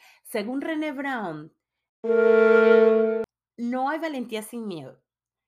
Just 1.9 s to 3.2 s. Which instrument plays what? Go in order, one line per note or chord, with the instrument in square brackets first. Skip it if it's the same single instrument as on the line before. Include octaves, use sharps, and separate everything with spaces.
[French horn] A3 [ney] A#4